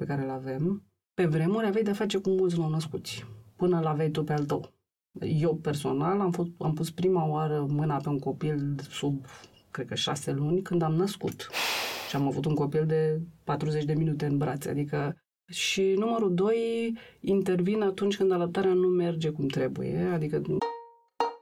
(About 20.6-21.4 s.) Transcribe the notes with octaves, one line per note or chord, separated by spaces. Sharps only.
A#4
A#4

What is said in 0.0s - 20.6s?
pe care îl avem, pe vremuri aveai de-a face cu mulți nou născuți, până l-aveai tu pe al tău. Eu personal am, fost, am pus prima oară mâna pe un copil sub, cred că șase luni, când am născut. Și am avut un copil de 40 de minute în brațe, adică și numărul doi, intervin atunci când alăptarea nu merge cum trebuie, adică